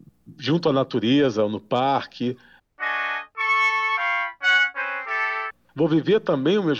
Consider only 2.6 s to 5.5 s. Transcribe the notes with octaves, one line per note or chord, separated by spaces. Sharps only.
A3 D4 F#4 D#5 G#5
A4 C#6
F4 F5 G5 B5 C#6
C#4 F#5
C4 C#4 B4 C5
E4 G4 A4